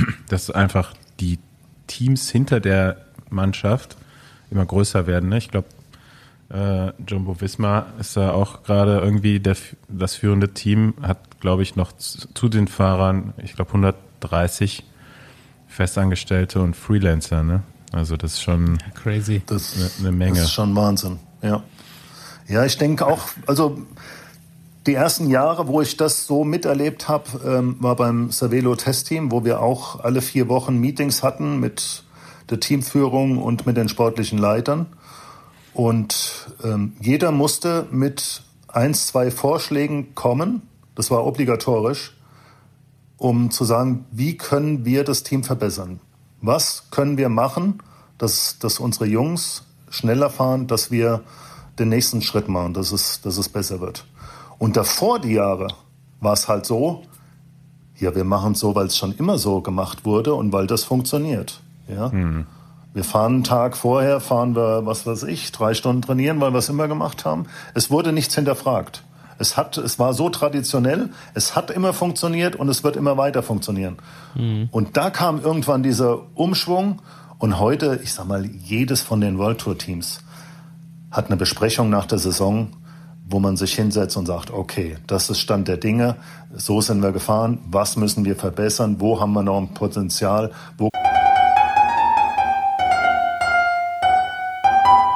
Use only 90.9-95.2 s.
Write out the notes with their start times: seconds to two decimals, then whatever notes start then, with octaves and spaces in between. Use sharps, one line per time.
90.94 F#5
91.04 G5
91.15 F#5
91.26 G5
91.36 F#5
91.56 G#5
91.76 G#5
91.89 A#5
91.97 A5
92.17 G#5
92.38 G5
92.79 F#5
92.91 F5
93.04 F#5
93.41 F5
94.02 F#5
94.64 G5
94.85 B5